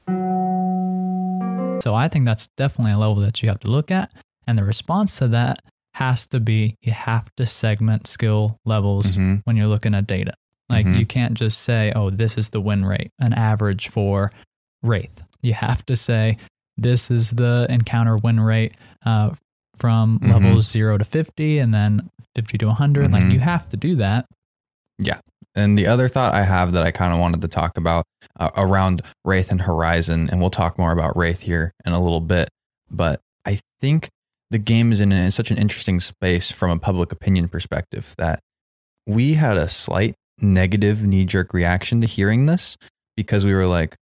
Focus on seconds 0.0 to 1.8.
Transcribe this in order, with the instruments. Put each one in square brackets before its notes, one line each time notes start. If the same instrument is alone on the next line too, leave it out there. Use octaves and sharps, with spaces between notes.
[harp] F#3
A#3
C4